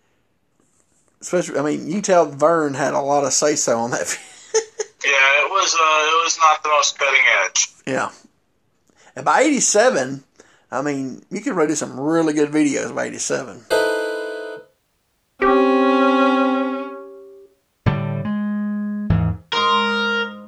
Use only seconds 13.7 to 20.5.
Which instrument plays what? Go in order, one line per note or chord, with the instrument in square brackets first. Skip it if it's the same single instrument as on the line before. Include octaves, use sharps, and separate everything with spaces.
[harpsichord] D#4 E4 A4 B4 C5
[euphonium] C4 [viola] C#4 [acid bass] G4
[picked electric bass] A2 D3 G3
G#3
D#2 G#2 E3
[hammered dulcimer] G#2 D#5 C6 [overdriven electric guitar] A#4